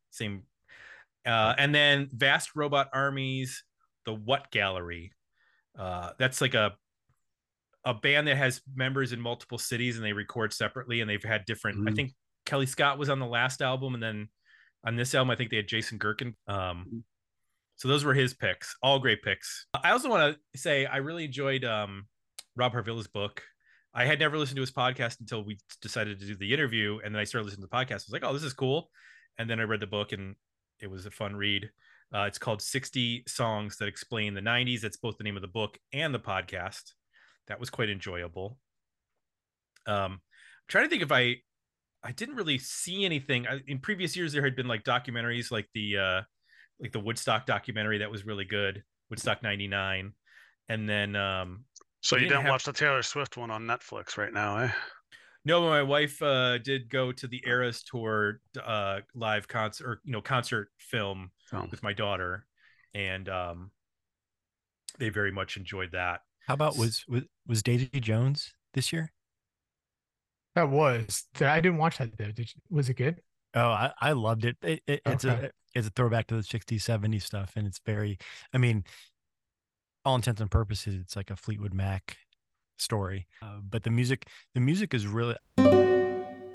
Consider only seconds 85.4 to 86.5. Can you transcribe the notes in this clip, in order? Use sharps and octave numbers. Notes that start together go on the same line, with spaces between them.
C4
D5
F#4